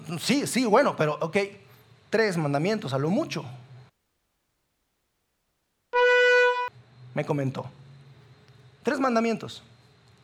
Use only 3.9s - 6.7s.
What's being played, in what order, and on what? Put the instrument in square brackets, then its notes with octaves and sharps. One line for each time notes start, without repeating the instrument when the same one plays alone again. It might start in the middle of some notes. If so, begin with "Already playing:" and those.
[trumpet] B4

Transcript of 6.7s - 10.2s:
me comentó. Tres mandamientos.